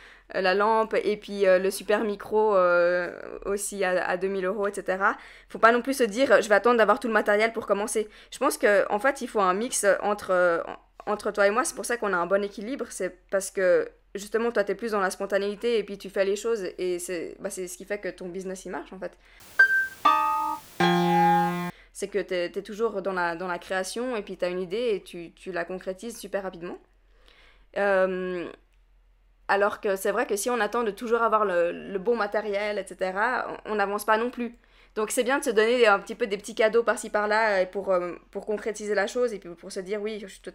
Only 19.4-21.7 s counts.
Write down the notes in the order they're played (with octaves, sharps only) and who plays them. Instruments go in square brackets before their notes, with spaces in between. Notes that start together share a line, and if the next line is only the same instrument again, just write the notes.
[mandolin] G6
D#4 A5 D6
[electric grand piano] F3 [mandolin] G5 G#5